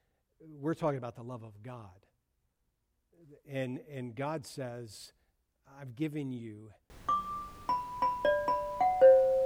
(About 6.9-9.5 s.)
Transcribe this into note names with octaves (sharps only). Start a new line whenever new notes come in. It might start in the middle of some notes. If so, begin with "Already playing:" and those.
D6
B5
B5
D5
B5
F#5
C5